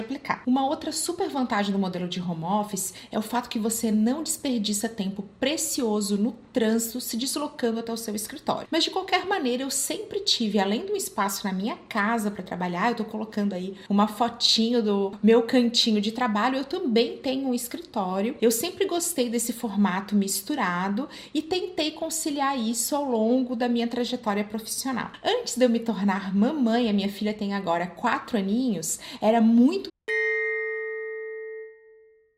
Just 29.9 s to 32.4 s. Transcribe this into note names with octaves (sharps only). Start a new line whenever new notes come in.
A4 A#6 C7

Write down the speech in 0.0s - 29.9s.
aplicar. Uma outra super vantagem do modelo de home office é o fato que você não desperdiça tempo precioso no trânsito se deslocando até o seu escritório. Mas de qualquer maneira, eu sempre tive, além do espaço na minha casa para trabalhar, eu tô colocando aí uma fotinho do meu cantinho de trabalho, eu também tenho um escritório. Eu sempre gostei desse formato misturado e tentei conciliar isso ao longo da minha trajetória profissional. Antes de eu me tornar mamãe, a minha filha tem agora quatro aninhos, era muito